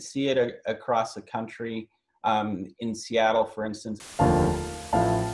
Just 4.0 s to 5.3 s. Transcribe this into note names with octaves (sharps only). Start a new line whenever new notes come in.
F1 D#2 D3 F3 A#3 F5 A5
A1 A2 F3 A3 F5 A5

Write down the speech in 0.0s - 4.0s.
see it a- across the country. Um, in Seattle, for instance,